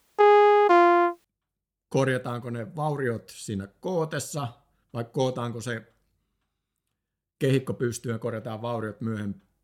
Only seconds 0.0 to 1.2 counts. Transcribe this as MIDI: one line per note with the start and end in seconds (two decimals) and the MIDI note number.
0.19 0.67 68
0.69 1.08 65